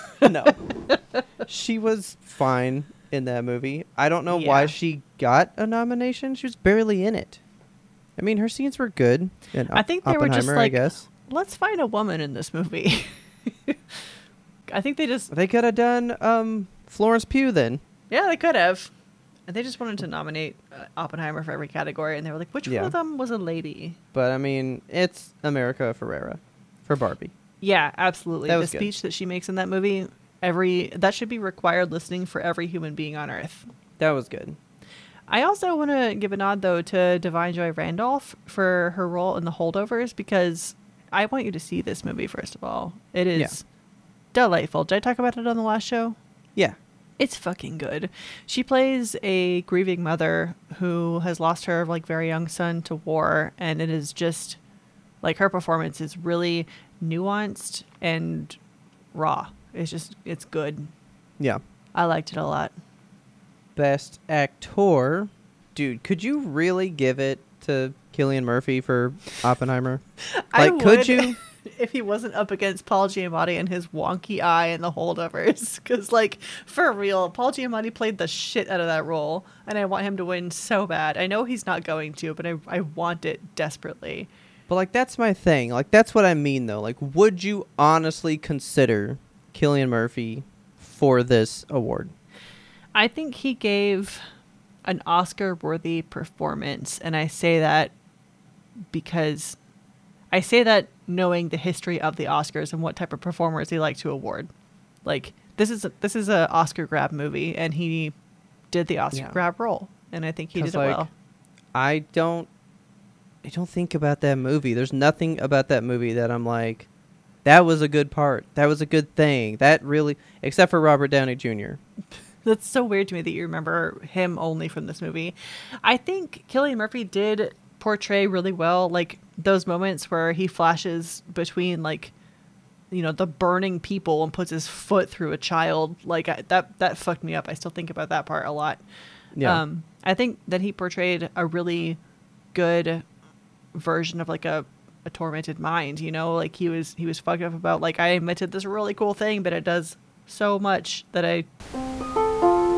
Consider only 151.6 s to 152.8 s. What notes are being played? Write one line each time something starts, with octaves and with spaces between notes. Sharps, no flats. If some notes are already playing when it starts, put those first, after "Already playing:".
C4
D#6
A4
F4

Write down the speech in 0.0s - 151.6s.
no. she was fine in that movie. I don't know why she got a nomination. She was barely in it. I mean, her scenes were good. I think they were just like, let's find a woman in this movie. I think they just They could have done um, Florence Pugh then. yeah they could have, and they just wanted to nominate uh, Oppenheimer for every category, and they were like, which Yeah. one of them was a lady? But I mean, it's America Ferrera for Barbie. Yeah, absolutely. That the was good. speech that she makes in that movie, every that should be required listening for every human being on Earth. That was good. I also want to give a nod though to Da'Vine Joy Randolph for her role in The Holdovers because I want you to see this movie first of all. It is Yeah. delightful. Did I talk about it on the last show? Yeah. It's fucking good. She plays a grieving mother who has lost her like very young son to war and it is just like her performance is really nuanced and raw. It's just it's good. Yeah. I liked it a lot. Best actor. Dude, could you really give it to Cillian Murphy for Oppenheimer? I Like, could you? if he wasn't up against Paul Giamatti and his wonky eye and the holdovers. Because, like, for real, Paul Giamatti played the shit out of that role, and I want him to win so bad. I know he's not going to, but I, I want it desperately. But like that's my thing. Like that's what I mean though. Like would you honestly consider Cillian Murphy for this award? I think he gave an Oscar worthy performance, and I say that because I say that knowing the history of the Oscars and what type of performers they like to award. Like this is a, this is a Oscar grab movie, and he did the Oscar Yeah. grab role, and I think he did it like, well. I don't I don't think about that movie. There's nothing about that movie that I'm like that was a good part. That was a good thing. That really except for Robert Downey Jr. That's so weird to me that you remember him only from this movie. I think Cillian Murphy did portray really well, like those moments where he flashes between like, you know, the burning people and puts his foot through a child. Like I, that, that fucked me up. I still think about that part a lot. Yeah. Um, I think that he portrayed a really good version of like a, a tormented mind. You know, like he was he was fucked up about like I invented this really cool thing, but it does so much that I